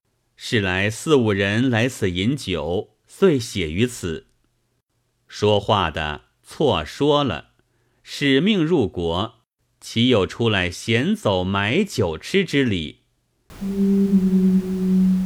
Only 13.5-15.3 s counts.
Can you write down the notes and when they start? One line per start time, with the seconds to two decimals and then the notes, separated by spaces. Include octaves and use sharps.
13.62 G3
14.10 F#3
14.57 F#3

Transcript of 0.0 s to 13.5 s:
是来四五人来此饮酒，遂写于此。”说话的。错说了，使命入国，岂有出来闲走买酒吃之理？